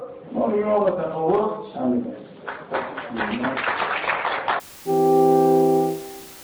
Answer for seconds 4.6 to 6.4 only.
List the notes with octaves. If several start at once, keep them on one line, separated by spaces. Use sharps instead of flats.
E3 C4 G4